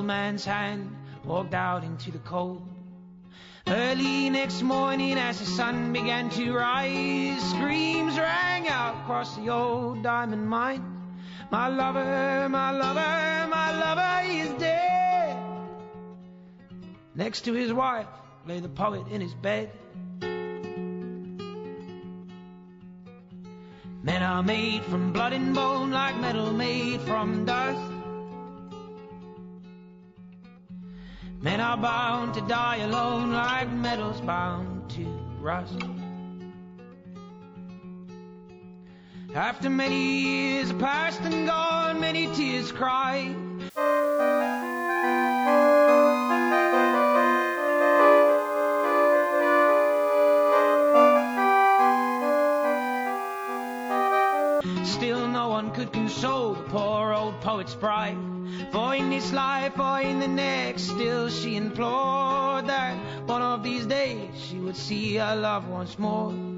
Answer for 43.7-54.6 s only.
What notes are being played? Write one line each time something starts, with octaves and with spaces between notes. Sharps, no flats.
D4 C5 D#5
B3 D#5 G5
F5 G#5
F4
G5
G#5
B3 G5 B5
D4 G#5 C6
B3 C6 D#6
F4 F5 G#5
D#5 G5
B3 C5 D#5
B4 D5
F4 C5 D#5
D4 D#5
F5
C5 D#5
G#4 B4 D5
C5
D4
C5
F4 B4 D5
C5
D4
C5
B4 D5
G#4
D4
D4 C5 D#5
B3 D5 F5
F5 G#5
G4 G5 B5
B3 G#5 C6
D4 G#5 C6
B3 G5 B5
G4 F5 G#5
B3
G4 D#5 G5
D#5 G5
D4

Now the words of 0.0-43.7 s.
man's hand, walked out into the cold. Early next morning, as the sun began to rise, screams rang out across the old diamond mine. My lover, my lover, my lover is dead. Next to his wife lay the poet in his bed. Men are made from blood and bone, like metal made from dust. Men are bound to die alone, like metal's bound to rust. After many years past and gone, many tears cried.